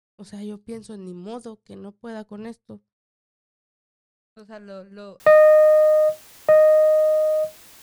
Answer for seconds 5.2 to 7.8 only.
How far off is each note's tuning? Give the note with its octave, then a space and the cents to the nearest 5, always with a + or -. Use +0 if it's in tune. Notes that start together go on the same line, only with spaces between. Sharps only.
D#5 -20
D#5 -10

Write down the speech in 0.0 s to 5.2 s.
O sea, yo pienso, ni modo que no pueda con esto. O sea, lo, lo,